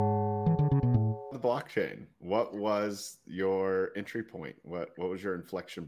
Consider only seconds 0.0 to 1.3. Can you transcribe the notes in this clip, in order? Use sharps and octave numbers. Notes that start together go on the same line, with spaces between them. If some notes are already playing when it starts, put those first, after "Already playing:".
Already playing: G#2 G#4 C#5 F#5 A5
E3
D3
C#3
B2
A2